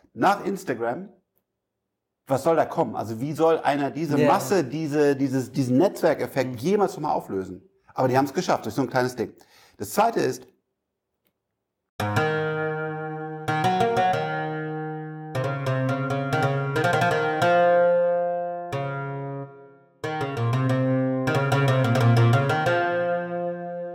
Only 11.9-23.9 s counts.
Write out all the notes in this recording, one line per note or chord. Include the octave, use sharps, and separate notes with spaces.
G#2
D#3
D#3
F#3
A#3
F#3
D#3
C3
C#3
C3
C#3
C#3
D#3
C#3
D#3
F3
D#3
F3
D#3
F3
C#3
D#3
C#3
A#2
C3
C3
D#3
C#3
C#3
C3
A#2
C3
A#2
A#2
C#3
D#3
F3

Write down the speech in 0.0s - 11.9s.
nach Instagram, was soll da kommen? Also wie soll einer diese Ja. Masse, diese, dieses, diesen Netzwerkeffekt jemals nochmal auflösen? Aber die haben es geschafft, durch so ein kleines Ding. Das zweite ist,